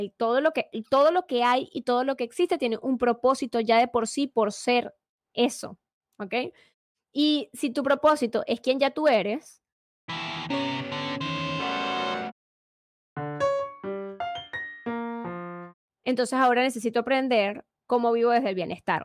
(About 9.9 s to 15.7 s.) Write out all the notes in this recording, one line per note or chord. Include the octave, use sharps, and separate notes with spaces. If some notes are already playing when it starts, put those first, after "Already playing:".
D#2 E3 E4
C3 B3 C#4 G4 C#5
D3
E2 D#3 E4 C5
F#2 G3 A3 B3 F#5
D3
C#5
C#6
G3
F5
G7
A#6
A#3
F3